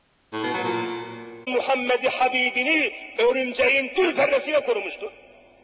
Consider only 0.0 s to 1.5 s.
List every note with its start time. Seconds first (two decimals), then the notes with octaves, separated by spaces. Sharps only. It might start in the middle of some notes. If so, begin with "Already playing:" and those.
0.33 A2
0.43 B2
0.54 F#3
0.64 A#2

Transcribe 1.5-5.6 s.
Muhammed'i Habibini örümceğin tül perresiyle korumuştu.